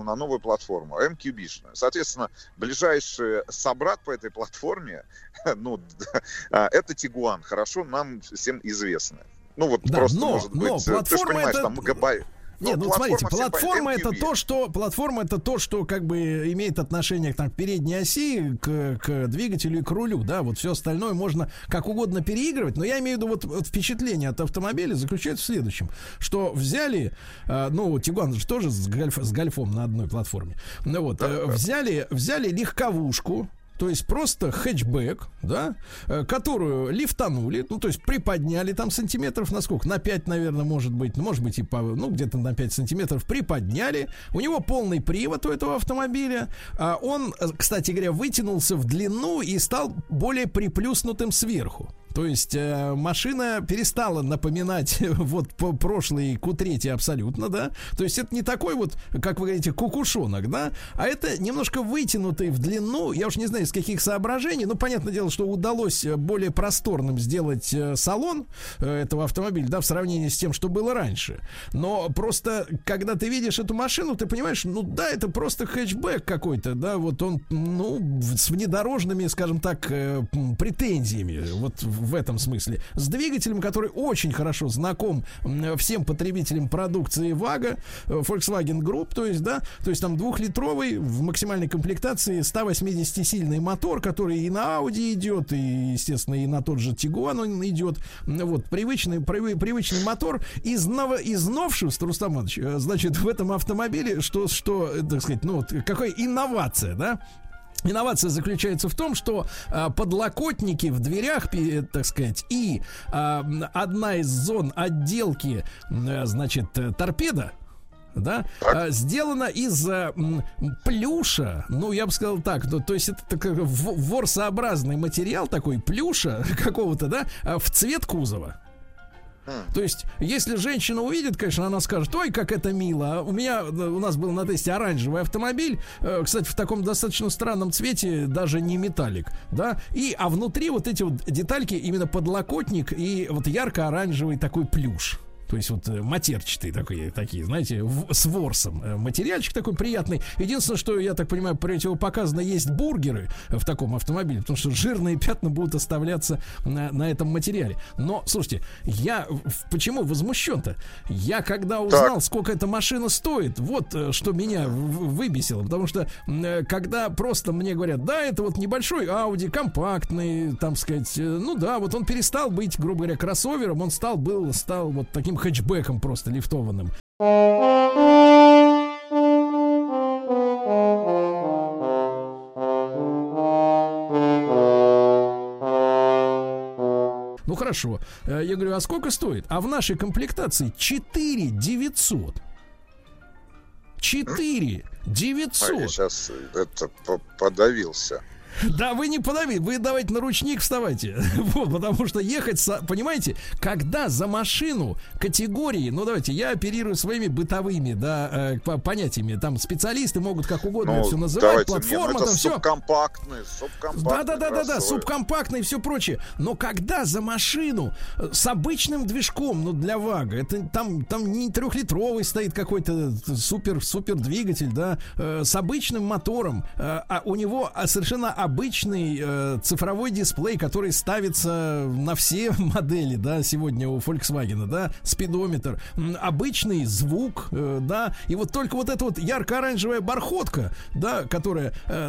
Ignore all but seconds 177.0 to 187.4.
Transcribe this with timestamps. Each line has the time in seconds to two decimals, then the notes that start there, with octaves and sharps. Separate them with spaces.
177.21 G#3
177.59 C4
177.97 D4
179.12 D4
179.51 D4
179.89 C4
180.27 B3
180.66 G#3
181.04 F3
181.42 D#3
181.80 C3
182.56 C3
182.94 D3
183.33 D#3
184.10 D3
184.48 B2
185.62 C3
186.78 B2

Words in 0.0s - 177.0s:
на новую платформу, MQB. Соответственно, ближайший собрат по этой платформе, ну, это Тигуан, хорошо нам всем известно. Ну, вот да, просто, но, может но быть, платформа ты же понимаешь, это... там габарит нет, ну, ну смотрите, платформа это то, что платформа это то, что как бы имеет отношение там, к передней оси, к, к двигателю и к рулю, да, вот все остальное можно как угодно переигрывать, но я имею в виду вот, вот впечатление от автомобиля заключается в следующем, что взяли, э, ну, Тигуан же тоже с, гольф, с гольфом на одной платформе, ну вот, э, взяли, взяли легковушку, то есть просто хэтчбэк, да, э, которую лифтанули, ну, то есть приподняли там сантиметров на сколько? На 5, наверное, может быть, ну, может быть, и по, ну, где-то на 5 сантиметров приподняли. У него полный привод у этого автомобиля. А он, э, кстати говоря, вытянулся в длину и стал более приплюснутым сверху. То есть э, машина перестала напоминать вот по прошлый Q3 абсолютно, да. То есть это не такой вот, как вы говорите, кукушонок, да, а это немножко вытянутый в длину. Я уж не знаю, из каких соображений. Ну, понятное дело, что удалось э, более просторным сделать э, салон э, этого автомобиля, да, в сравнении с тем, что было раньше. Но просто, когда ты видишь эту машину, ты понимаешь, ну да, это просто хэтчбэк какой-то, да, вот он, ну, с внедорожными, скажем так, претензиями, вот в этом смысле. С двигателем, который очень хорошо знаком всем потребителям продукции ВАГа, э, Volkswagen Group, то есть, да, то есть там двухлитровый в максимальной комплектации 180-сильный мотор, который и на Audi идет, и, естественно, и на тот же Tiguan он идет. Вот, привычный, привы- привычный мотор из, ново, из новшеств, Рустам Иванович, э, значит, в этом автомобиле, что, что, э, так сказать, ну, вот какая инновация, да? Инновация заключается в том, что а, подлокотники в дверях, так сказать, и а, одна из зон отделки, э, значит, э, торпеда, да, а, сделана из а, м, плюша, ну, я бы сказал так, ну, то есть это такой ворсообразный материал такой, плюша какого-то, да, а, в цвет кузова. То есть, если женщина увидит, конечно, она скажет, ой, как это мило. А У меня, у нас был на тесте оранжевый автомобиль, э, кстати, в таком достаточно странном цвете, даже не металлик, да, и, а внутри вот эти вот детальки, именно подлокотник и вот ярко-оранжевый такой плюш. То есть вот э, матерчатые такие, такие, знаете, в- с ворсом. Э, Материальчик такой приятный. Единственное, что, я так понимаю, противопоказано есть бургеры в таком автомобиле, потому что жирные пятна будут оставляться на, на этом материале. Но, слушайте, я почему возмущен-то? Я когда узнал, сколько эта машина стоит, вот э, что меня выбесило. Потому что когда просто мне говорят, да, это вот небольшой Audi, компактный, там сказать, ну да, вот он перестал быть, грубо говоря, кроссовером, он стал, был, стал вот таким хэтчбеком просто лифтованным.